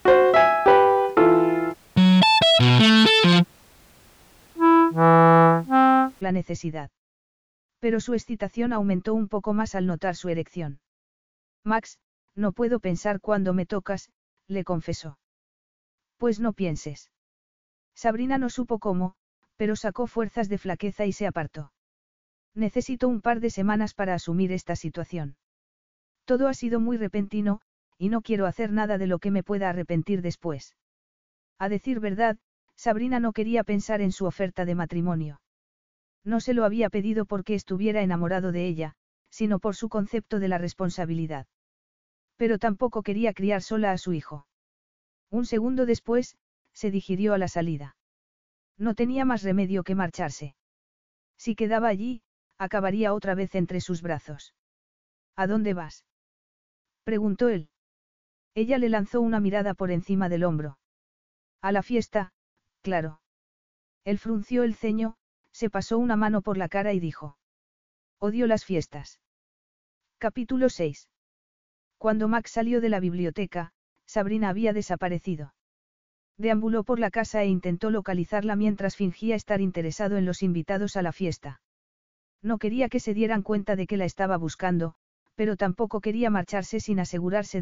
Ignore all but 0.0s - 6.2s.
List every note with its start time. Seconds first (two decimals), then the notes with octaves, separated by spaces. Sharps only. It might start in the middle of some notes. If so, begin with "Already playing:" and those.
0.05 F#4 C5
0.34 E5 G#5
0.66 G4 B4
1.17 E3 F4 A4
1.97 F#3
2.23 A5
2.42 E5
2.60 B2
2.79 A3
3.06 A4
3.24 F3
4.58 E4
4.94 E3
5.67 C4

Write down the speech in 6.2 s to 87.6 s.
la necesidad. Pero su excitación aumentó un poco más al notar su erección. Max, no puedo pensar cuando me tocas, le confesó. Pues no pienses. Sabrina no supo cómo, pero sacó fuerzas de flaqueza y se apartó. Necesito un par de semanas para asumir esta situación. Todo ha sido muy repentino, y no quiero hacer nada de lo que me pueda arrepentir después. A decir verdad, Sabrina no quería pensar en su oferta de matrimonio. No se lo había pedido porque estuviera enamorado de ella, sino por su concepto de la responsabilidad. Pero tampoco quería criar sola a su hijo. Un segundo después, se digirió a la salida. No tenía más remedio que marcharse. Si quedaba allí, acabaría otra vez entre sus brazos. ¿A dónde vas? Preguntó él. Ella le lanzó una mirada por encima del hombro. A la fiesta, claro. Él frunció el ceño, se pasó una mano por la cara y dijo. Odio las fiestas. Capítulo 6. Cuando Max salió de la biblioteca, Sabrina había desaparecido. Deambuló por la casa e intentó localizarla mientras fingía estar interesado en los invitados a la fiesta. No quería que se dieran cuenta de que la estaba buscando, pero tampoco quería marcharse sin asegurarse